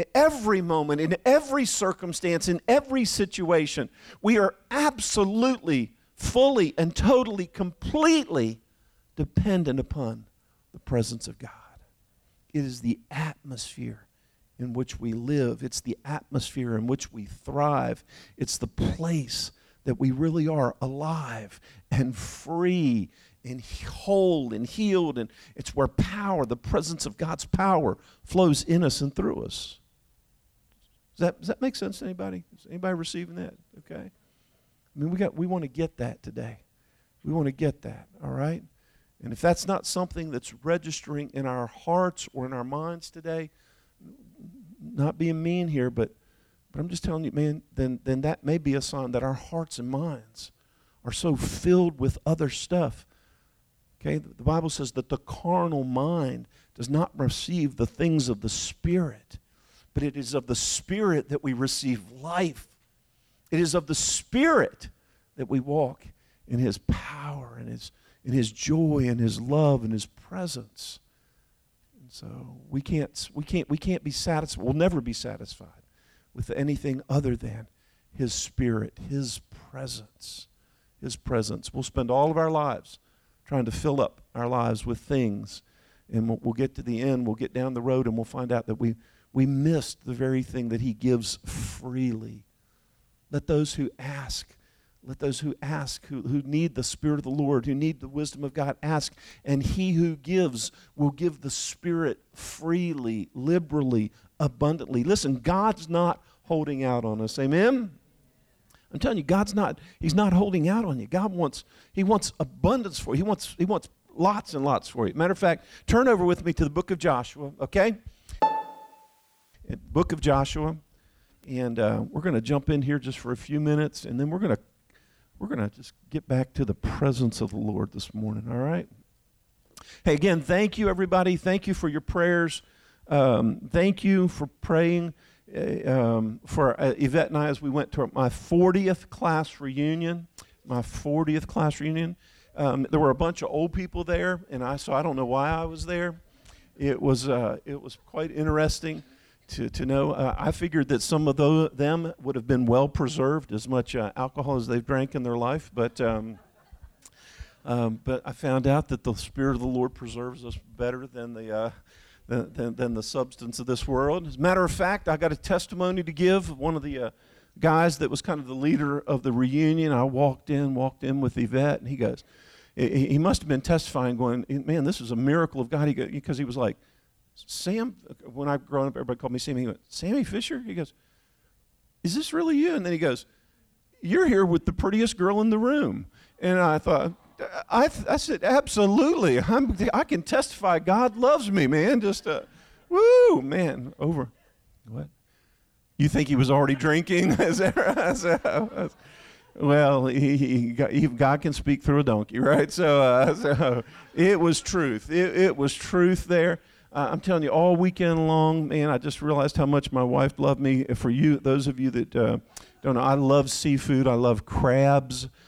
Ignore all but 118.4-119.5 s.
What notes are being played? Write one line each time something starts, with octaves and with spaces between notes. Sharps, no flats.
A5